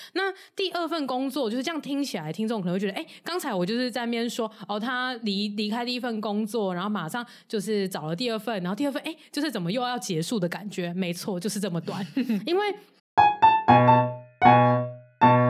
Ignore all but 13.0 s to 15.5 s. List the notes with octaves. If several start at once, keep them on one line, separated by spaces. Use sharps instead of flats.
G#5
A5
B2 G#5
A5
F#5
B2 G#5
B2 A5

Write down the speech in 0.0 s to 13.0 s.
那第二份工作就是这样，听起来听众可能会觉得，哎，刚才我就是在那边说，哦，他离离开第一份工作，然后马上就是找了第二份，然后第二份，哎，就是怎么又要结束的感觉？没错，就是这么短，因为。